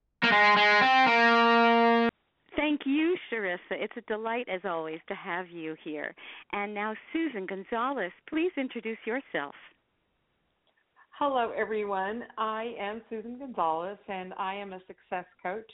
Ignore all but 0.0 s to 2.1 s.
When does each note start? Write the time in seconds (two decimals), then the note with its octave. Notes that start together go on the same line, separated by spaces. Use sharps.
0.24 A#3
0.32 G#3
0.56 G#3
0.81 C4
1.06 A#3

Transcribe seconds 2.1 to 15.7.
Thank you, Sharissa. It's a delight, as always, to have you here. And now, Susan Gonzales, please introduce yourself. Hello, everyone. I am Susan Gonzales, and I am a success coach.